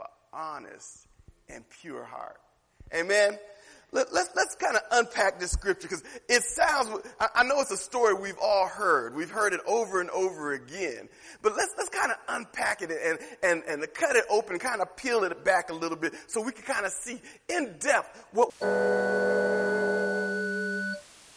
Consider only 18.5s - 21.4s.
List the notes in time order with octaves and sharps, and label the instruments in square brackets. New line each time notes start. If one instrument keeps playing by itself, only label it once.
[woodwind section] E2 G2 B2 [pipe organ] G3 F#6 [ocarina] G#4